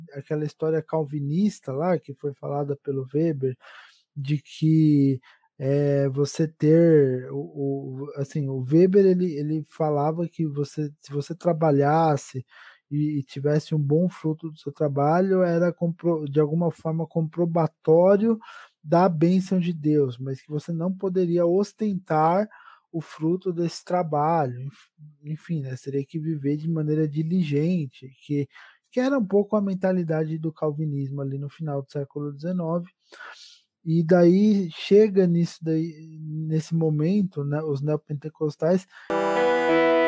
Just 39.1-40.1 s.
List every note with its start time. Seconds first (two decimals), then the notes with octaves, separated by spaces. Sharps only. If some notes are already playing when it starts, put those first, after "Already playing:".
Already playing: E3 G3
39.35 B3
39.68 E4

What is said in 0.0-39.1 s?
aquela história calvinista lá que foi falada pelo Weber de que é, você ter o, o, assim o Weber ele, ele falava que você se você trabalhasse e, e tivesse um bom fruto do seu trabalho era compro, de alguma forma comprobatório da bênção de Deus mas que você não poderia ostentar o fruto desse trabalho. Enfim, né, teria que viver de maneira diligente, que, que era um pouco a mentalidade do calvinismo ali no final do século XIX. E daí chega nisso daí, nesse momento, né, os neopentecostais,